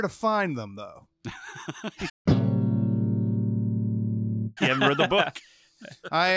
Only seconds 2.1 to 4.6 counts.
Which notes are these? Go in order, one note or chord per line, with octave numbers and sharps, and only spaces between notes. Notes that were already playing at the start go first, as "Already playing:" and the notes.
A2 C3 F#3 G3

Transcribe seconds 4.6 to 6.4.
haven't read the book. I